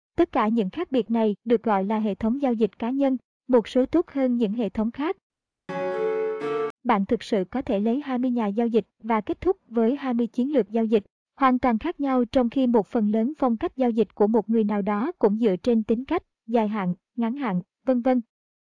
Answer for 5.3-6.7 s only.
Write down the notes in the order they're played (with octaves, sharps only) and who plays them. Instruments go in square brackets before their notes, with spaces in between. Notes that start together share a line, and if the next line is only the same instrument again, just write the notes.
[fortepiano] F#3 C#4 G#5
[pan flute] A4
[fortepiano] D3 A#3 [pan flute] A4